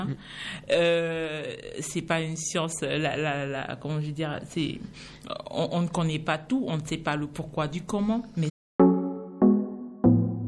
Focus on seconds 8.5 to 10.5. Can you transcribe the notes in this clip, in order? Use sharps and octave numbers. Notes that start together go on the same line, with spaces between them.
F#3 C#4 F#4 A4
G#3 B3 F#4
A2 F3 B3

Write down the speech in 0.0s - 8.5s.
Hein. Euh, c'est pas une science. La, la, la, comment je veux dire, c'est, on, on ne connaît pas tout, on ne sait pas le pourquoi du comment, mais